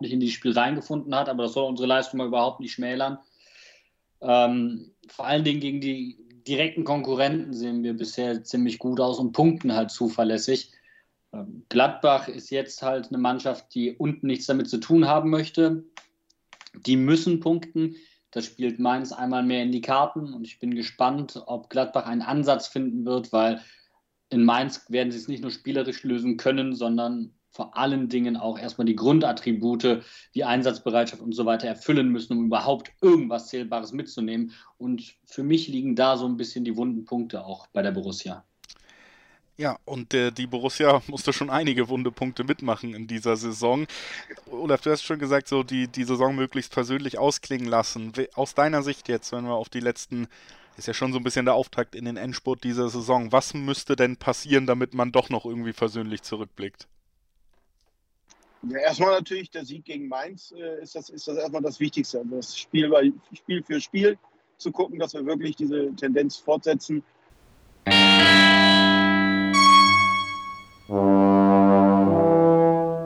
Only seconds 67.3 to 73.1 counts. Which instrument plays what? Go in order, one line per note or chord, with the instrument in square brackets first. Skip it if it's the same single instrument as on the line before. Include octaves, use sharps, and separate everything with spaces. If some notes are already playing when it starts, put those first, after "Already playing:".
[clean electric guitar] G2 A#4
G2 E4
[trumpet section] C#6
[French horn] G2
E3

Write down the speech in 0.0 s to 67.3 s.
nicht in dieses Spiel reingefunden hat, aber das soll unsere Leistung mal überhaupt nicht schmälern. Ähm, vor allen Dingen gegen die direkten Konkurrenten sehen wir bisher ziemlich gut aus und punkten halt zuverlässig. Ähm, Gladbach ist jetzt halt eine Mannschaft, die unten nichts damit zu tun haben möchte. Die müssen punkten. Das spielt Mainz einmal mehr in die Karten und ich bin gespannt, ob Gladbach einen Ansatz finden wird, weil in Mainz werden sie es nicht nur spielerisch lösen können, sondern vor allen Dingen auch erstmal die Grundattribute wie Einsatzbereitschaft und so weiter erfüllen müssen, um überhaupt irgendwas Zählbares mitzunehmen. Und für mich liegen da so ein bisschen die wunden Punkte auch bei der Borussia. Ja, und äh, die Borussia musste schon einige wunde Punkte mitmachen in dieser Saison. Olaf, du hast schon gesagt, so die, die Saison möglichst persönlich ausklingen lassen. Aus deiner Sicht jetzt, wenn wir auf die letzten, ist ja schon so ein bisschen der Auftakt in den Endspurt dieser Saison, was müsste denn passieren, damit man doch noch irgendwie versöhnlich zurückblickt? Ja, erstmal natürlich der Sieg gegen Mainz äh, ist, das, ist das erstmal das Wichtigste. Also das Spiel, Spiel für Spiel zu gucken, dass wir wirklich diese Tendenz fortsetzen